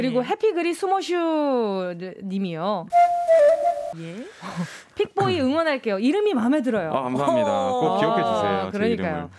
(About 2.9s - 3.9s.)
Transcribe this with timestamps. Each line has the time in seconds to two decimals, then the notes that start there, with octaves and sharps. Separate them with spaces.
2.93 F5
3.28 E5
3.39 D5
3.49 E5
3.64 F5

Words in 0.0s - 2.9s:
그리고 예. 해피그리 스모슈 님이요.